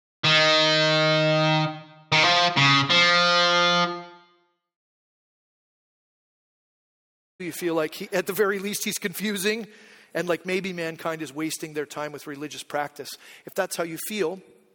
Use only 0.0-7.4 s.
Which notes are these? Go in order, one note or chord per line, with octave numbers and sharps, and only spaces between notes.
D#3
D#3
F3
C#3
F3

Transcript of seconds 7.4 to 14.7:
You feel like, he, at the very least, He's confusing and like maybe mankind is wasting their time with religious practice. If that's how you feel,